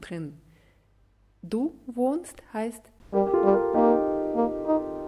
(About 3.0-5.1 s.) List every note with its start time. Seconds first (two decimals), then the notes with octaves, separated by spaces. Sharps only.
3.13 G3 G4 A#4
3.27 G4
3.33 F4 A4
3.44 G3
3.54 G4 A#4
3.74 A#3 D#4 G4
4.35 A#3
4.66 D#4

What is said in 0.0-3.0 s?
drin. Du wohnst heißt